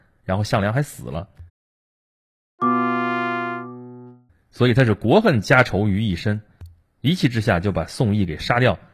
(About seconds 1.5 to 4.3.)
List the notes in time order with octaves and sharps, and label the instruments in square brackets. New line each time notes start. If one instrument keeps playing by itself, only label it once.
[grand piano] B2 [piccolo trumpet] F4 [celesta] D6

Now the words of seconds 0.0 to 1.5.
然后项梁还死了，